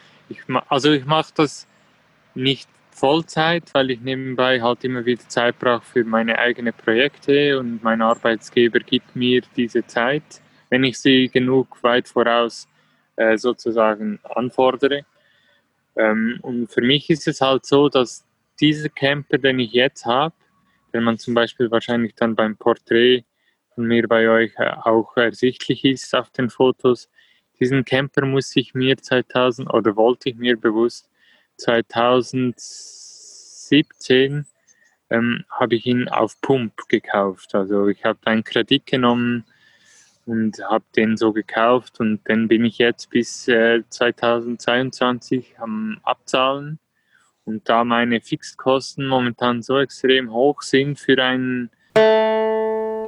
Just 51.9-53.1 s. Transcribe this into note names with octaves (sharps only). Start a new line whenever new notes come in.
A3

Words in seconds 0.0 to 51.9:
ich, also ich mache das nicht Vollzeit, weil ich nebenbei halt immer wieder Zeit brauche für meine eigenen Projekte und mein Arbeitsgeber gibt mir diese Zeit, wenn ich sie genug weit voraus äh, sozusagen anfordere. Ähm, und für mich ist es halt so, dass dieser Camper, den ich jetzt habe, wenn man zum Beispiel wahrscheinlich dann beim Porträt von mir bei euch äh, auch ersichtlich ist auf den Fotos. Diesen Camper muss ich mir 2000 oder wollte ich mir bewusst 2017 ähm, habe ich ihn auf Pump gekauft. Also ich habe einen Kredit genommen und habe den so gekauft und dann bin ich jetzt bis äh, 2022 am Abzahlen und da meine Fixkosten momentan so extrem hoch sind für einen